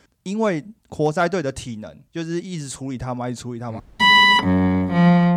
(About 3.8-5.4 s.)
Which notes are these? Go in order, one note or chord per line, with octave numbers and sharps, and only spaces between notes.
B5
F#2
F3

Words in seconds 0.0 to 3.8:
因为活塞队的体能就是一直处理他们，一直处理他们。